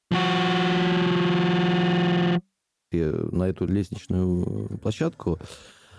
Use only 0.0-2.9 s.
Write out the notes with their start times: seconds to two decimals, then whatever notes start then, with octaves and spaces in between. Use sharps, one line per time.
0.12 F3 F#4